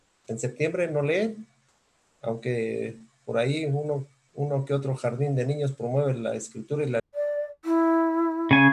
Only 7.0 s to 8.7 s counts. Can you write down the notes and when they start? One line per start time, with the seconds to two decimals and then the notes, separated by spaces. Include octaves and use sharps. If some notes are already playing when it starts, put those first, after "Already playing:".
7.15 D5
7.65 E4
8.51 C#3 G#5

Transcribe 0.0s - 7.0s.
en septiembre no leen, aunque por ahí uno, uno que otro jardín de niños promueve la escritura y la